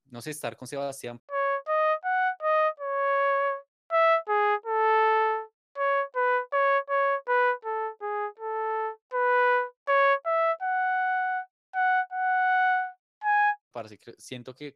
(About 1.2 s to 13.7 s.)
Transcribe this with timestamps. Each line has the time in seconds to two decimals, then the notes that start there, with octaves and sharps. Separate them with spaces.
1.31 C#5
1.68 D#5
2.04 F#5
2.43 D#5
2.80 C#5
3.92 E5
4.29 G#4
4.66 A4
5.78 C#5
6.16 B4
6.53 C#5
6.90 C#5
7.28 B4
7.65 A4
8.01 G#4
8.39 A4
9.14 B4
9.88 C#5
10.26 E5
10.62 F#5
11.75 F#5
12.12 F#5
13.24 G#5